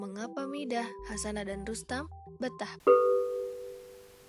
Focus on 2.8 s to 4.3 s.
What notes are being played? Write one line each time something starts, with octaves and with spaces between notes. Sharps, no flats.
G4 A4 B4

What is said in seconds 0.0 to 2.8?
mengapa Midah, Hasanah, dan Rustam betah